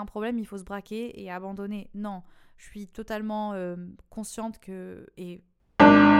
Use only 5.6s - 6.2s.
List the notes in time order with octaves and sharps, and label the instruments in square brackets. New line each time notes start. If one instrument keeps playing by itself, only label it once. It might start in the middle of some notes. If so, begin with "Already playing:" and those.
[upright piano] G#1 D4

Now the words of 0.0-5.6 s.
a un problème, il faut se braquer et abandonner. Non, je suis totalement euh, consciente que et